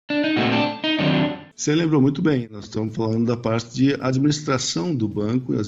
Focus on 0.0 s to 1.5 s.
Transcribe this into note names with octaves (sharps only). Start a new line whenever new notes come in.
D4
D#4
A#2 A3 C4 F#4
D4
D#4
F#2 D#3 F#3 C4 D4
D4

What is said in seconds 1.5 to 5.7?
Você lembrou muito bem, nós estamos falando da parte de administração do banco e as